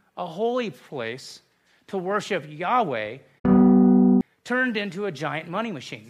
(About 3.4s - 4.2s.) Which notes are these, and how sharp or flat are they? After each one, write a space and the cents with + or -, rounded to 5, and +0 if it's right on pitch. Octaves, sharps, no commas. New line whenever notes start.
G3 -35 B3 +0